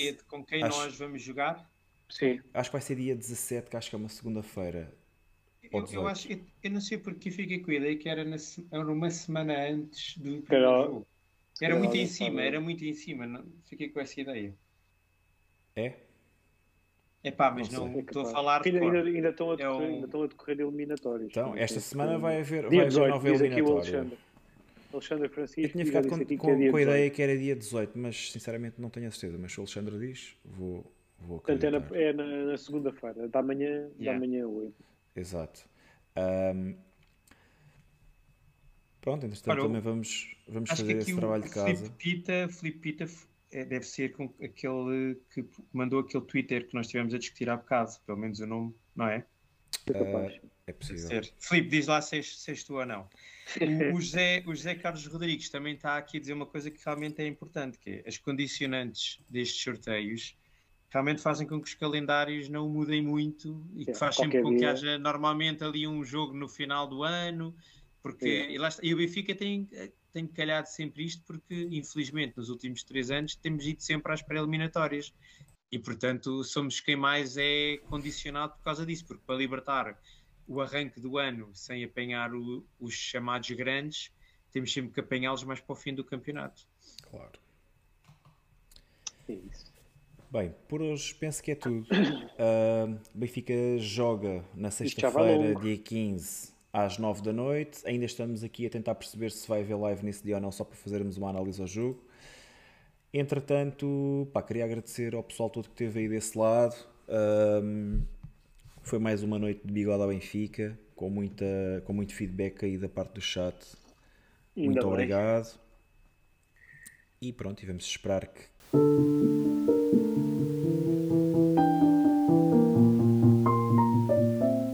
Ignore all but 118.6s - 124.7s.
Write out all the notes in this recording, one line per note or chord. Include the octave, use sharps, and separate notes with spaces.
D3 A4
D3
A3
D4
D4 A#4
A3
D3
D3
E3
E3
E3
E3
D4 G5
D4
D4
E3
A#3
A#2
A#2
A#2
A#3 C6
A#2
A#5
A#2
D5
A#2
C4 E5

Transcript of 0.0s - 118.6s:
Que é com quem acho, nós vamos jogar? Sim. Acho que vai ser dia 17, que acho que é uma segunda-feira. Eu, eu, acho, eu, eu, não sei porque fiquei com a ideia que era, na, era uma semana antes do era, jogo. Era muito em cima, era muito em cima, não, fiquei com essa ideia. É? É pá, mas não, não estou a falar. Ainda, ainda, ainda, estão a decorrer, é um... ainda estão a decorrer eliminatórios. Então, esta semana vai haver, vai haver nova eliminatória. Alexandre. Alexandre Francisco. Eu tinha ficado com, com, é com a ideia que era dia 18, mas sinceramente não tenho a certeza. Mas se o Alexandre diz, vou. Portanto, é na, é na, na segunda-feira, da manhã, yeah. da manhã 8. Exato. Um, pronto, entretanto também vamos, vamos fazer esse trabalho de casa. Filipe Pita, Filipe Pita é, deve ser com aquele que mandou aquele Twitter que nós estivemos a discutir há bocado, pelo menos o nome, não é? Uh, é possível. Filipe, diz lá se és, tu ou não. O, o, José, o José Carlos Rodrigues também está aqui a dizer uma coisa que realmente é importante, que é as condicionantes destes sorteios realmente fazem com que os calendários não mudem muito e que faz sempre com que haja normalmente ali um jogo no final do ano, porque e, lá está, e o Benfica tem tem calhado sempre isto porque, infelizmente, nos últimos três anos temos ido sempre às pré-eliminatórias e, portanto, somos quem mais é condicionado por causa disso, porque para libertar o arranque do ano sem apanhar o, os chamados grandes, temos sempre que apanhá-los mais para o fim do campeonato. Claro. É isso. Bem, por hoje penso que é tudo. Uh, Benfica joga na sexta-feira, dia 15, às 9 da noite. Ainda estamos aqui a tentar perceber se vai haver live nesse dia ou não, só para fazermos uma análise ao jogo. Entretanto, pá, queria agradecer ao pessoal todo que esteve aí desse lado. Um, foi mais uma noite de bigode ao Benfica, com, muita, com muito feedback aí da parte do chat. Ainda muito bem. obrigado. E pronto, e vamos esperar que,